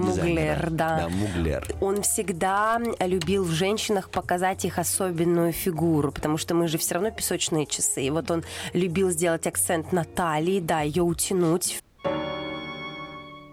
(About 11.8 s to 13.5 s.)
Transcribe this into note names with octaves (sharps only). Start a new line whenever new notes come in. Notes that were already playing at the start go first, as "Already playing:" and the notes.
D#2 D3 F#3 D4 C#5 C#6